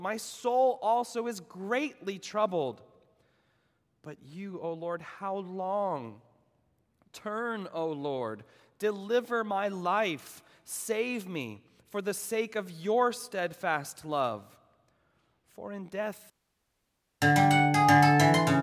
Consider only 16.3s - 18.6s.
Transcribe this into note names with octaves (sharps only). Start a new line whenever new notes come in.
D3
G3
F#5
G#4
D3
A4
E3
C6
C#3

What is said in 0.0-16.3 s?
My soul also is greatly troubled. But you, O Lord, how long? Turn, O Lord, deliver my life, save me for the sake of your steadfast love. For in death